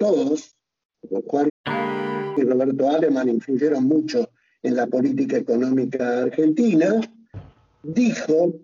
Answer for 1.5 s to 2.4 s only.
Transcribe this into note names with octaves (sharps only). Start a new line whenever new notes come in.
D3 G#3 A#3 G4 B5